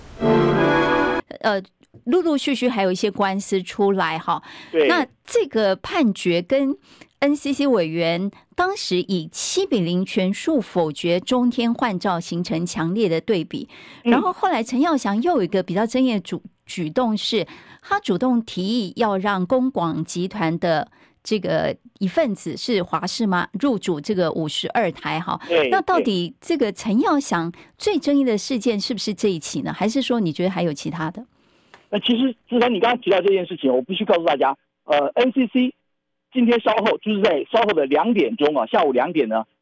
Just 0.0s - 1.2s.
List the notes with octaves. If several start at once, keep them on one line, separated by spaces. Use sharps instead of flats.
D3 F3 A3 A#3 G4 E5
B3 D4 E4 F#4 G#5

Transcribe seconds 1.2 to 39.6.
呃。陆陆续续还有一些官司出来哈，那这个判决跟 NCC 委员当时以七比零全数否决中天换照形成强烈的对比，然后后来陈耀祥又有一个比较争议的主举动是，他主动提议要让公广集团的这个一份子是华视吗？入主这个五十二台哈，那到底这个陈耀祥最争议的事件是不是这一起呢？还是说你觉得还有其他的？那其实，志才，你刚刚提到这件事情，我必须告诉大家，呃，NCC 今天稍后就是在稍后的两点钟啊，下午两点呢，